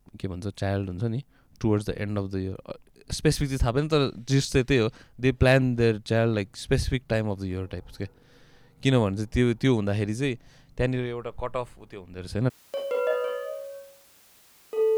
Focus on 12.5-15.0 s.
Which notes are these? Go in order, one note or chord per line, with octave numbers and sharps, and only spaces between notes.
C#5
B4
D#5
C#5
A4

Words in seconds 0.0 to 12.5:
के भन्छ चाइल्ड हुन्छ नि towards the end of the year specific चाहिँ थाहा भएन तर जिस चाहिँ त्यही हो they plan their child like specific time of the year types के किनभने चाहिँ त्यो त्यो हुँदाखेरि चाहिँ त्यहाँनिर एउटा कट अफ त्यो हुँदो रहेछ होइन?